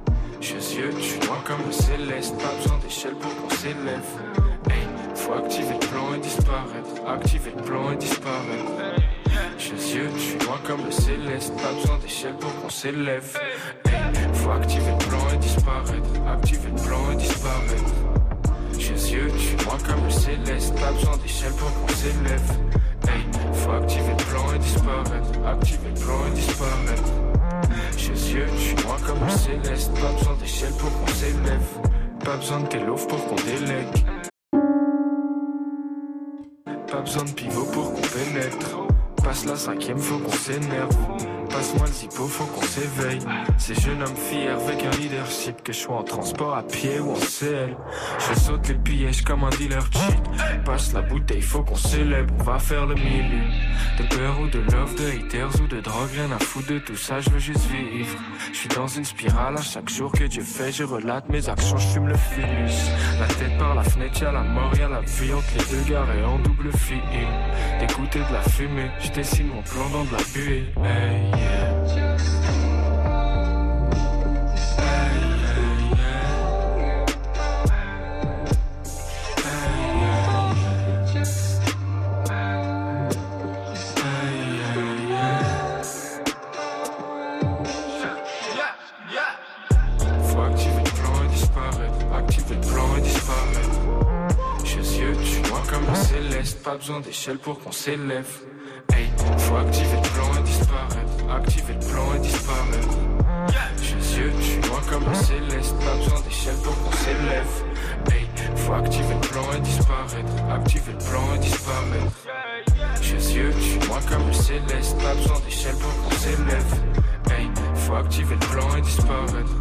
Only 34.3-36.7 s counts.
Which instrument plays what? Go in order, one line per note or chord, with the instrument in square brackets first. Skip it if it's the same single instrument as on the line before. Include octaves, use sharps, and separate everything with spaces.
[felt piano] C#4 D4